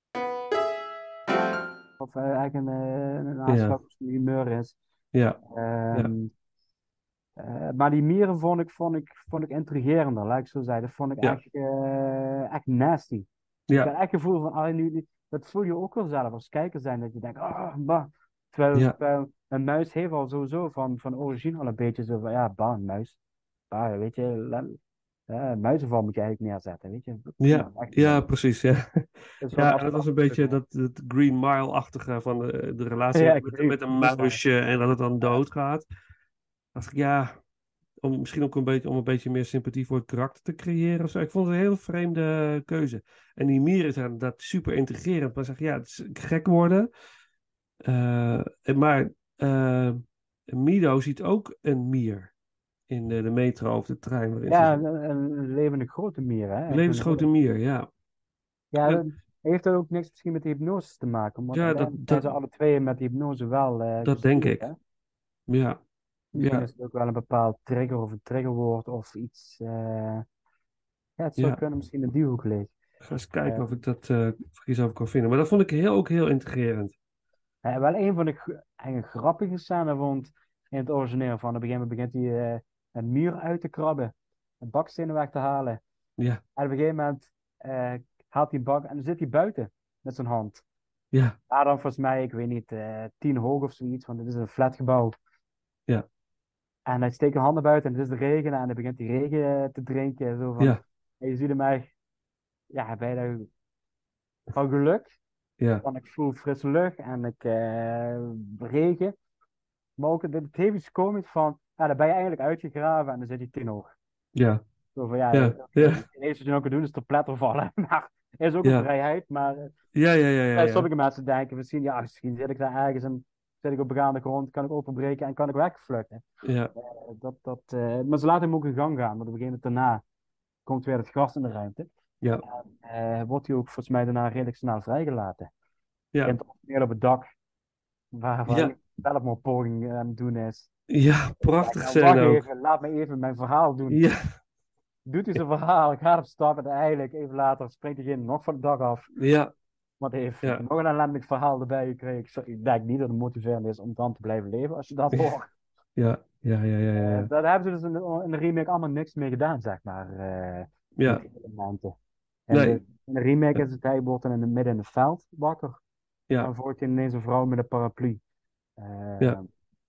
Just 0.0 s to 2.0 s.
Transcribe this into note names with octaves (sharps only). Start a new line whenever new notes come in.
B3
G#4 E5
F3 G3 A3 C4 F#4
F6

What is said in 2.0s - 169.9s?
Of eh, eigenlijk een, eh, een aanschouwingsmhumeur is. Ja. Ehm, eh, maar die mieren vond ik, vond ik, vond ik intrigerender, laat ik zo zeggen. Dat vond ik Ja. echt, echt nasty. Ik Ja. heb echt het gevoel van, ah, nu, nu- dat voel je ook wel zelf als kijker zijn, dat je denkt, ah, bah. Terwijl een muis heeft al sowieso van, van origine al een beetje zo van, ja, bah, een muis. Bah, weet je, eh, muizenval moet je eigenlijk neerzetten, weet je. Ja. Ja, precies. Ja. dat Ja, was een beetje dat, dat Green Mile-achtige van de, de relatie Ja, met, met een muisje en dat het dan doodgaat. Dacht ik, ja, om, misschien ook een beetje, om een beetje meer sympathie voor het karakter te creëren of zo. Ik vond het een heel vreemde keuze. En die mieren zijn dat super integrerend. Maar zeg, ja, het is gek worden. Eh, maar eh, Mido ziet ook een mier in de, de metro of de trein. ze Ja, een, een levende grote mier, hè. Een levensgrote mier, ja. Ja, dat heeft dat ook niks misschien met de hypnose te maken? Want Ja, dat- dat- ze alle twee met de hypnose wel eh, Dat denk ik. Ja, Misschien Ja. is het ook wel een bepaald trigger of een triggerwoord of iets. eh, Ja, het zou Ja. kunnen misschien in die hoek liggen. Ik ga eens kijken Eh. of ik dat eh, of ik iets over kan vinden. Maar dat vond ik heel, ook heel integrerend. Eh, wel een van de eigenlijk grappige scènes vond in het origineel. Van een gegeven moment begint hij eh, een muur uit te krabben, een bakstenen weg te halen. Ja, En op een gegeven moment eh, haalt hij een bak en dan zit hij buiten met zijn hand. ja, Ja, dan volgens mij, ik weet niet, eh, tien hoog of zoiets, want het is een flatgebouw. Ja. En hij steekt de handen buiten en het is de regen en dan begint hij regen eh, te drinken. Zo van, ja, En je ziet hem echt, ja, bijna van geluk. ja, Want ik voel frisse lucht en ik regen. Maar ook, het het heeft iets komisch van, ja, dan ben je eigenlijk uitgegraven en dan zit je tien hoog. ja, Zo van, ja, ja, het ja, eerste wat je nog kan doen is te pletter vallen. Maar is ook een vrijheid, maar eh, ja, ja, ja, ja, sommige mensen denken misschien, ja, misschien zit ik daar ergens en zit ik op begaande grond, kan ik openbreken en kan ik wegvluchten. Ja, Eh, dat, dat, eh, maar ze laten hem ook in gang gaan, want op een gegeven moment daarna komt weer het gas in de ruimte. ja, wordt hij ook volgens mij daarna redelijk snel vrijgelaten. ja, het origineel op het dak, waar, waar Ja. hij zelfmoordpoging aan het doen is. Ja, prachtig Ja, scène wacht ook. even, laat me even mijn verhaal doen. Ja, Doet hij zijn verhaal, gaat op stap en eigenlijk even later springt hij nog van het dak af. ja, Want hij heeft Ja. nog een ellendig verhaal erbij gekregen. Ik denk niet dat het motiverend is om dan te blijven leven als je dat hoort. ja, ja, ja, ja, ja, Eh, daar hebben ze dus in de, in de remake allemaal niks mee gedaan, zeg maar. eh, Ja, elementen. En Nee. de- in de remake is het, hij wordt in het midden in het veld wakker. Ja. Dan wordt hij ineens een vrouw met een paraplu. Eh, Ja.